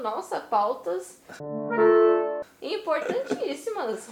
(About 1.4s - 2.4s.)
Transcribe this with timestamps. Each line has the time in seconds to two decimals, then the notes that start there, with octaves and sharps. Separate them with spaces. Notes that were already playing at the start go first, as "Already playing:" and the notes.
Already playing: D3
1.48 A3
1.70 A#4
1.77 A3 F4 A4
2.06 D3